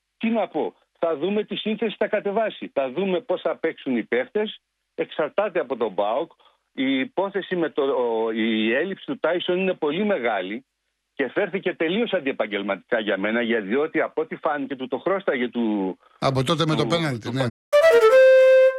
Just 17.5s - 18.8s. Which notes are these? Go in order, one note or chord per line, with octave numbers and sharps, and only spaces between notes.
D5
E5
A#4
A4
C5